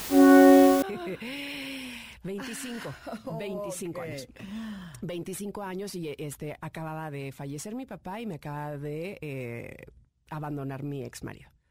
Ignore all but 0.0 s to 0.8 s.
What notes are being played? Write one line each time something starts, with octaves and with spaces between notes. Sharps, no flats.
C#4 F#4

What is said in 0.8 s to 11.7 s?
25, 25 años. 25 años y este acababa de fallecer mi papá y me acaba de eh, abandonar mi ex marido